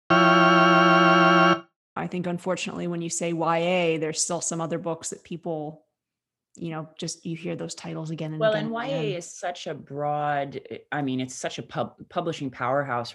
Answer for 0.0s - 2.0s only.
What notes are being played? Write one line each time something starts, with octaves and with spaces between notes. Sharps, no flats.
F3 E4 C#5 G5 F6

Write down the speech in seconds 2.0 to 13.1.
i think unfortunately when you say ya there's still some other books that people you know just you hear those titles again and well again and ya and is such a broad eh, i mean it's such a pub, publishing powerhouse